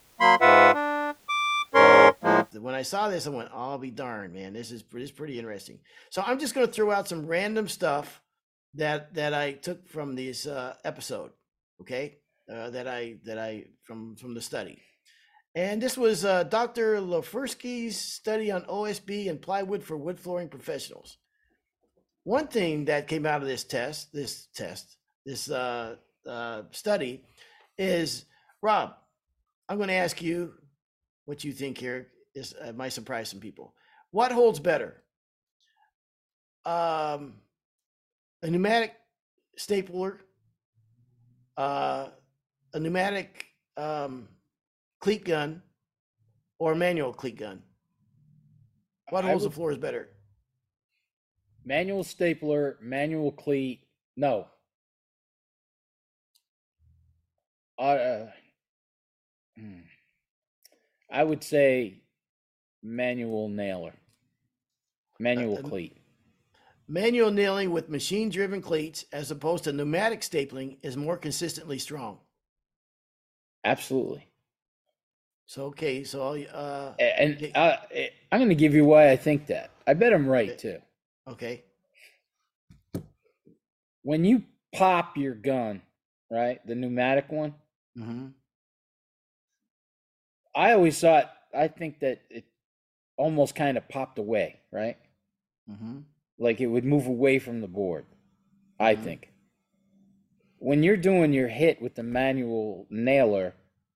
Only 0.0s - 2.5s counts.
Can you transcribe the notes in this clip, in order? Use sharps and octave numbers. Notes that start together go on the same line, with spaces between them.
F#3 A#3 B5 C6
G#2 F4 B4 E5 F#5
D4
D6
E2 G#2 C#4 A#4 C#5 C6
A2 F3 G#3 A#3